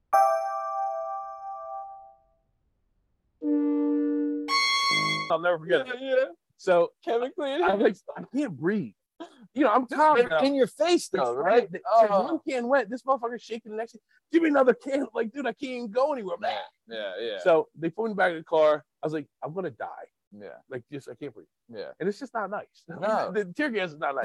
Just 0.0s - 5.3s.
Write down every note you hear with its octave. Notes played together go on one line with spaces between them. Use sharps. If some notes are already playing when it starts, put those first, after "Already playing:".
E5 G5 D6
D4 A#4
C#6 C7
G#1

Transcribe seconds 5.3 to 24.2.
I'll never forget. yeah, it. yeah. So Chemically, I'm like, I can't breathe. You know, I'm tired. in, your face though, It's right? It's Oh. One can wet. This motherfucker's shaking the next. Give me another can. Like, dude, I can't even go anywhere. Yeah, yeah, So they put me back in the car. I was like, I'm gonna die. Yeah, Like, just I can't breathe. yeah. And it's just not nice. No. the tear gas is not nice.